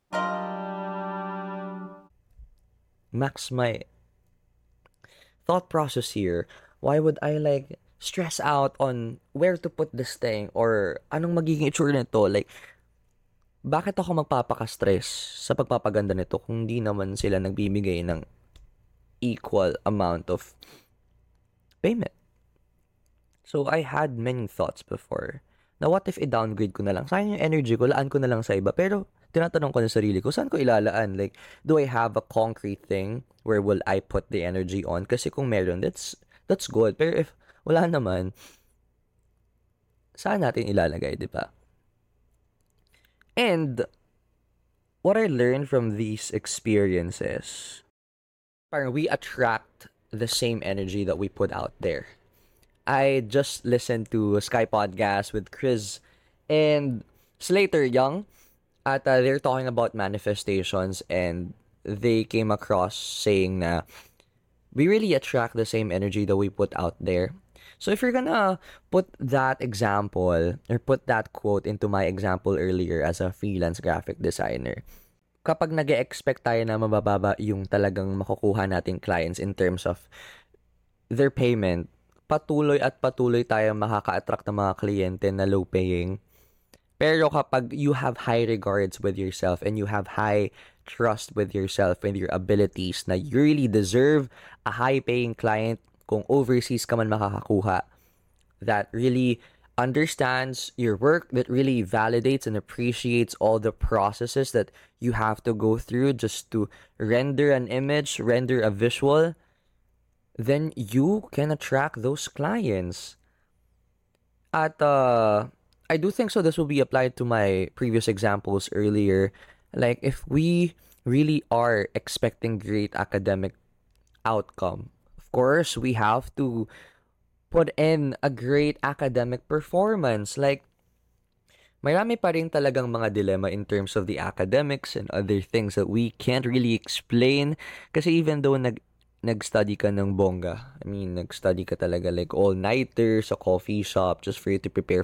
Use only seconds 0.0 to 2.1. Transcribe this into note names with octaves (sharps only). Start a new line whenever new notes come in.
F#3 G3 D4 F4 A#4 D#5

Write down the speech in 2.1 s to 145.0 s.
max my thought process here why would I like stress out on where to put this thing or anong magiging itsura nito? Like, bakit ako magpapaka-stress sa pagpapaganda nito kung di naman sila nagbibigay ng equal amount of payment? So, I had many thoughts before. Na what if i-downgrade ko na lang? Sayang yung energy ko, laan ko na lang sa iba. Pero, tinatanong ko na sarili ko, saan ko ilalaan? Like, do I have a concrete thing where will I put the energy on? Kasi kung meron, that's that's good. Pero if wala naman, saan natin ilalagay, di ba? And what I learned from these experiences, parang we attract the same energy that we put out there. I just listened to Sky podcast with Chris and Slater Young at uh, they're talking about manifestations and they came across saying na we really attract the same energy that we put out there. So if you're gonna put that example or put that quote into my example earlier as a freelance graphic designer, kapag nag expect tayo na mabababa yung talagang makukuha nating clients in terms of their payment, patuloy at patuloy tayo makaka-attract ng mga kliyente na low paying. Pero kapag you have high regards with yourself and you have high trust with yourself and your abilities na you really deserve a high-paying client kung overseas ka man makakakuha that really understands your work, that really validates and appreciates all the processes that you have to go through just to render an image, render a visual, then you can attract those clients. At uh, I do think so this will be applied to my previous examples earlier. Like if we really are expecting great academic outcome of course we have to put in a great academic performance. Like marami pa rin talagang mga dilemma in terms of the academics and other things that we can't really explain. Kasi even though nag nag-study ka ng bongga. I mean, nag-study ka talaga like all-nighter sa coffee shop just for you to prepare